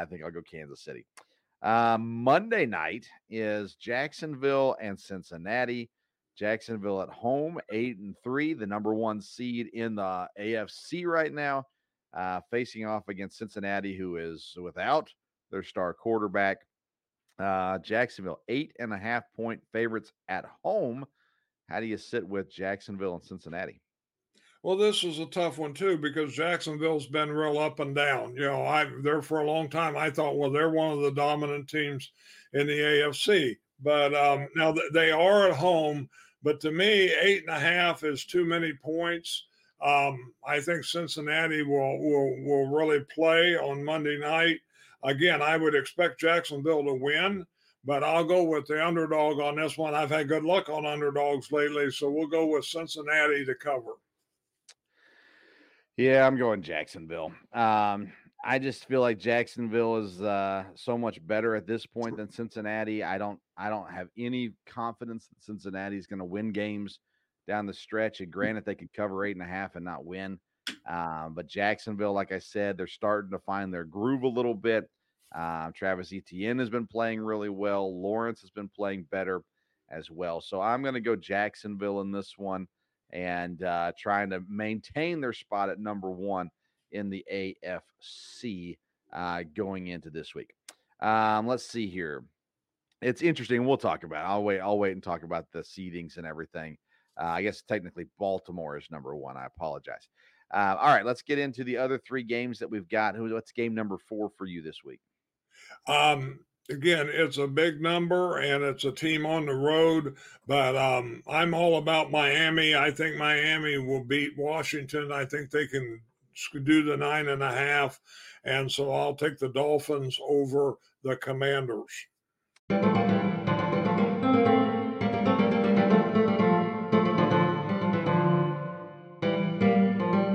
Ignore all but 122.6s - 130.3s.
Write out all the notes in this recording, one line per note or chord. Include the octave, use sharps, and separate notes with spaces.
E3 G3
F3 A3
G3 A#3
E3 G3
D3 F3
D3 F3
E3 G3
F3 A3
G3 A#3
C4
A#3
A3 C4
G3 A#3
G3 A#3
A3 C4
G3 A#3
G3 A#3
G3 A#3
E3 G3
F3 A3
A3
G3
F3 A3
F3 A3
F3 A3
D3 F3
D3 F3
G3
F3
E3
D3 F3
E3 G3
G3 A#3
F3
G3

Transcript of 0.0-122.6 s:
I think I'll go Kansas City. Um, Monday night is Jacksonville and Cincinnati. Jacksonville at home, eight and three, the number one seed in the AFC right now, uh, facing off against Cincinnati, who is without their star quarterback. Uh, Jacksonville, eight and a half point favorites at home. How do you sit with Jacksonville and Cincinnati? Well, this is a tough one too because Jacksonville's been real up and down. You know, I there for a long time. I thought, well, they're one of the dominant teams in the AFC, but um, now they are at home. But to me, eight and a half is too many points. Um, I think Cincinnati will will will really play on Monday night. Again, I would expect Jacksonville to win, but I'll go with the underdog on this one. I've had good luck on underdogs lately, so we'll go with Cincinnati to cover. Yeah, I'm going Jacksonville. Um, I just feel like Jacksonville is uh, so much better at this point than Cincinnati. I don't I don't have any confidence that Cincinnati is going to win games down the stretch. And granted, they could cover eight and a half and not win. Um, but Jacksonville, like I said, they're starting to find their groove a little bit. Uh, Travis Etienne has been playing really well. Lawrence has been playing better as well. So I'm going to go Jacksonville in this one and uh, trying to maintain their spot at number one in the AFC uh, going into this week. Um, let's see here. It's interesting. We'll talk about. It. I'll wait. I'll wait and talk about the seedings and everything. Uh, I guess technically Baltimore is number one. I apologize. Uh, all right, let's get into the other three games that we've got. Who? What's game number four for you this week? Um, again, it's a big number and it's a team on the road, but um, I'm all about Miami. I think Miami will beat Washington. I think they can do the nine and a half. And so I'll take the Dolphins over the Commanders.